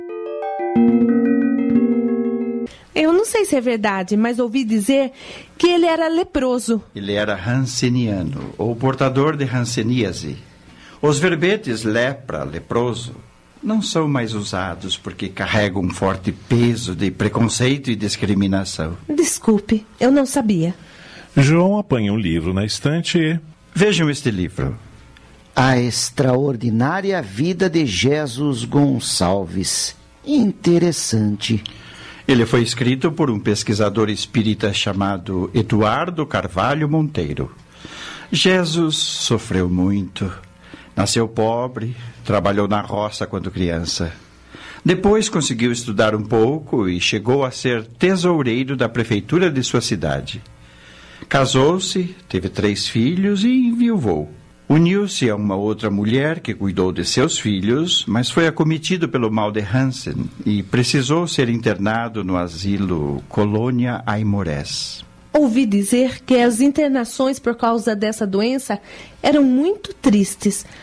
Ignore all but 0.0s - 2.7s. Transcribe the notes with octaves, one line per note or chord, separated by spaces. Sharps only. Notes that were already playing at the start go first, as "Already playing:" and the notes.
Already playing: F4
A4
D5
G5
F4
A#3 A#4
B3 A#4
A#3
C#4
C#4
C#4
A#4
A#3
B3 G4
A#4
G4
G4
A#4